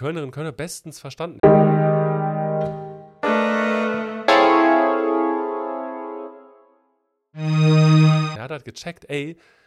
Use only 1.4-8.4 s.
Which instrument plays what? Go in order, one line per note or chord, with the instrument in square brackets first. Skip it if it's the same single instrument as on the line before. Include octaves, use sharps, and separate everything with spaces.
[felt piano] D#3 G3 G#3 G4
[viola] A3 [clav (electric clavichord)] D4 [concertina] A#4 D#5 F5 [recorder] B4
[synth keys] C4 E4 G#4 A4 C#5 F5
[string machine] D#3 D#6